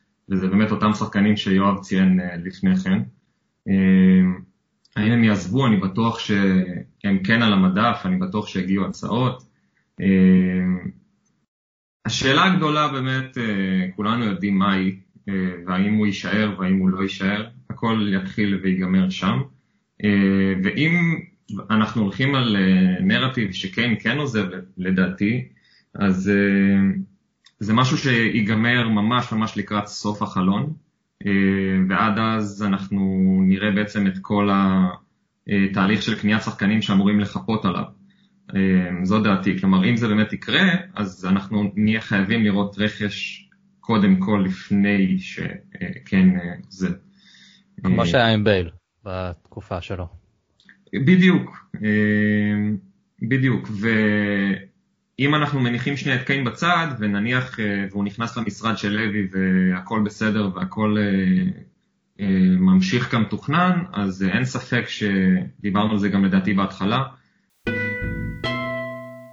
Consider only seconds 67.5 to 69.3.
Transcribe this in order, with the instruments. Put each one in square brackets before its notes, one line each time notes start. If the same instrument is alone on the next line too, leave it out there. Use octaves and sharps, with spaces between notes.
[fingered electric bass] G#2 A#3 [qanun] B4
[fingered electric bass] G#1 F2 A2
[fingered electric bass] B2 [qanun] E5 C6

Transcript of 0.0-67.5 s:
וזה באמת אותם שחקנים שיואב ציין אה, לפני כן. אה, האם הם יעזבו? אני בטוח שהם כן על המדף, אני בטוח שיגיעו הצעות. השאלה הגדולה באמת, כולנו יודעים מה היא, והאם הוא יישאר והאם הוא לא יישאר, הכל יתחיל ויגמר שם. ואם אנחנו הולכים על נרטיב שכן כן עוזב לדעתי, אז זה משהו שיגמר ממש ממש לקראת סוף החלון, ועד אז אנחנו נראה בעצם את כל התהליך של קניית שחקנים שאמורים לחפות עליו. זו דעתי, כלומר אם זה באמת יקרה, אז אנחנו נהיה חייבים לראות רכש קודם כל לפני שכן זה. כמו שהיה עם בייל בתקופה שלו. בדיוק, בדיוק, ואם אנחנו מניחים שנייה את קיין בצד ונניח והוא נכנס למשרד של לוי והכל בסדר והכל ממשיך כמתוכנן, אז אין ספק שדיברנו על זה גם לדעתי בהתחלה,